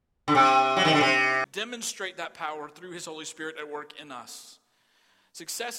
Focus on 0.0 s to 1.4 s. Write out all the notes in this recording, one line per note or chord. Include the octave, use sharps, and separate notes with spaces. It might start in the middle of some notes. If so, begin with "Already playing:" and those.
D3
C3
F#3
D#3
D3
C3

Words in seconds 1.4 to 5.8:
demonstrate that power through His Holy Spirit at work in us. Success